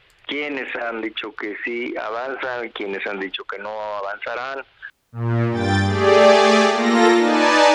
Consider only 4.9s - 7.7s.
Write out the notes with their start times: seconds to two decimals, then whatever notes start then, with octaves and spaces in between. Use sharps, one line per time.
5.12 A#2
5.49 G2 G5 A6
5.85 A3 G4 G#4 D5
6.69 A#3 F4 A4 A#6
7.17 D#4 B4 D5 G#5 A5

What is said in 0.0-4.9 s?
quienes han dicho que sí avanzan, quienes han dicho que no avanzarán